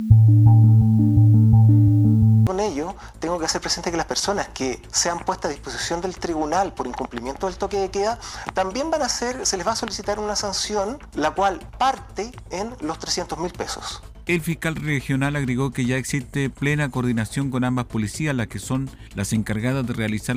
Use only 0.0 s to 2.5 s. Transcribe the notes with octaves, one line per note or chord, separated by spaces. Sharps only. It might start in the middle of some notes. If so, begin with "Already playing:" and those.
Already playing: A3
A2
D4
A2
A3
A2
D4
A2
A3
A2
D4
A2
A3
A2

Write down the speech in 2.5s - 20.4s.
con ello, tengo que hacer presente que las personas que sean puestas a disposición del tribunal por incumplimiento del toque de queda, también van a ser, se les va a solicitar una sanción, la cual parte en los 300 mil pesos. El fiscal regional agregó que ya existe plena coordinación con ambas policías, las que son las encargadas de realizar